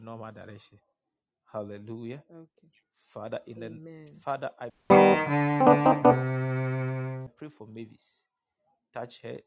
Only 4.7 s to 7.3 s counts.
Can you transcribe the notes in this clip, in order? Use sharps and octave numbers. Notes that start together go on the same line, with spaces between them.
D#3 G3 B3
D3
C4
D3 B3 D4
C4 D#4
C3 B3 D4